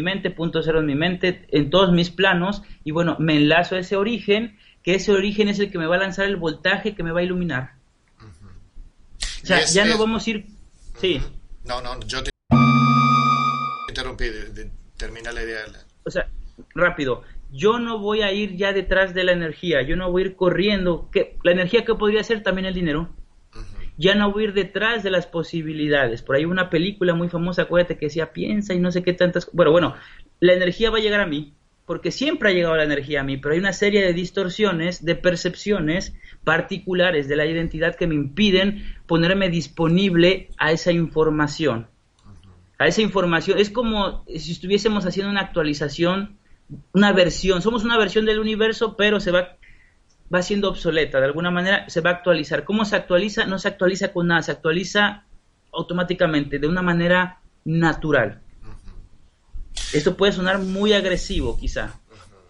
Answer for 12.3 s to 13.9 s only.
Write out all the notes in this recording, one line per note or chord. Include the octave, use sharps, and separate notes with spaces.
C#3 A#3 B3 D6 D#6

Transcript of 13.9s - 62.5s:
interrumpí, termina la idea. O sea, rápido, yo no voy a ir ya detrás de la energía, yo no voy a ir corriendo, que la energía que podría ser también el dinero. Ya no voy a ir detrás de las posibilidades. Por ahí una película muy famosa, acuérdate que decía piensa y no sé qué tantas. Bueno, bueno, la energía va a llegar a mí, porque siempre ha llegado la energía a mí, pero hay una serie de distorsiones, de percepciones particulares de la identidad que me impiden ponerme disponible a esa información. A esa información. Es como si estuviésemos haciendo una actualización, una versión. Somos una versión del universo, pero se va, va siendo obsoleta. De alguna manera se va a actualizar. ¿Cómo se actualiza? No se actualiza con nada, se actualiza automáticamente, de una manera natural. Esto puede sonar muy agresivo, quizá.